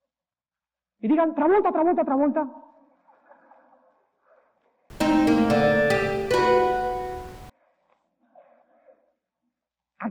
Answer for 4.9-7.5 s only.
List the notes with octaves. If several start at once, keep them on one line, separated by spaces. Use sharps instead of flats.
C4 D#4
A#3
D3
G4
F#4 B4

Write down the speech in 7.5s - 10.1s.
¿A